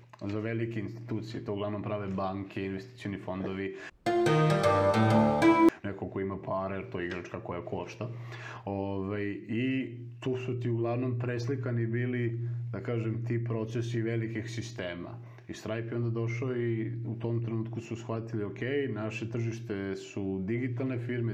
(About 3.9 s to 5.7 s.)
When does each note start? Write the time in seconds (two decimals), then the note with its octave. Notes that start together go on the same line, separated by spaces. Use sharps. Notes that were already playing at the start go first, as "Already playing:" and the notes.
4.06 F4
4.26 D#3
4.50 G3
4.63 G2
4.94 A2
5.10 D2
5.42 E4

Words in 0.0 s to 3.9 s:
za velike institucije, to uglavnom prave banke, investicioni fondovi,